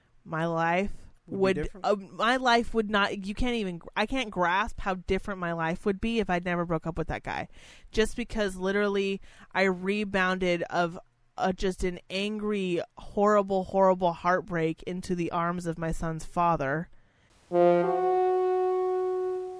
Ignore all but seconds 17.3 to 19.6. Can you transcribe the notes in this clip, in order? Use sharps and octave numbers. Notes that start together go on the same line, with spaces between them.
F3
F#4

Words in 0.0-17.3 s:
my life Would would, uh, my life would not. You can't even. I can't grasp how different my life would be if I'd never broke up with that guy. Just because literally I rebounded of. Uh, just an angry, horrible, horrible heartbreak into the arms of my son's father.